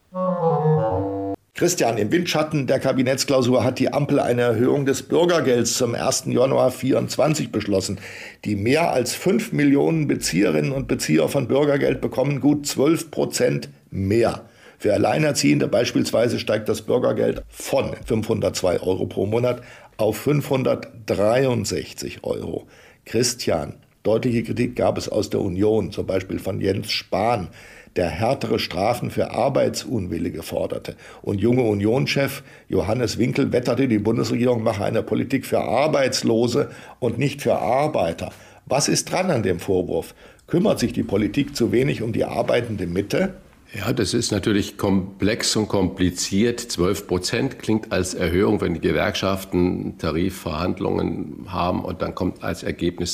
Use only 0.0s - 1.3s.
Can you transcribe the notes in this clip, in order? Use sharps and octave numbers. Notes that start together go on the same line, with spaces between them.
F#3
F3
E3
D3
D#3
A2
F#2
G2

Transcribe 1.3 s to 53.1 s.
Christian, im Windschatten der Kabinettsklausur hat die Ampel eine Erhöhung des Bürgergelds zum 1. Januar 2024 beschlossen. Die mehr als 5 Millionen Bezieherinnen und Bezieher von Bürgergeld bekommen gut 12 Prozent mehr. Für Alleinerziehende beispielsweise steigt das Bürgergeld von 502 Euro pro Monat auf 563 Euro. Christian, deutliche Kritik gab es aus der Union, zum Beispiel von Jens Spahn, der härtere Strafen für Arbeitsunwillige forderte. Und junge Unionschef Johannes Winkel wetterte, die Bundesregierung mache eine Politik für Arbeitslose und nicht für Arbeiter. Was ist dran an dem Vorwurf? Kümmert sich die Politik zu wenig um die arbeitende Mitte? Ja, das ist natürlich komplex und kompliziert. 12 Prozent klingt als Erhöhung, wenn die Gewerkschaften Tarifverhandlungen haben und dann kommt als Ergebnis